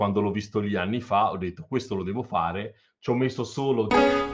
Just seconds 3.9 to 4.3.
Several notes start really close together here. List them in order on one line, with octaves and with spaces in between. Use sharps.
B3 G#4 C#4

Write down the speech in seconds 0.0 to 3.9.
quando l'ho visto lì anni fa ho detto questo lo devo fare, ci ho messo solo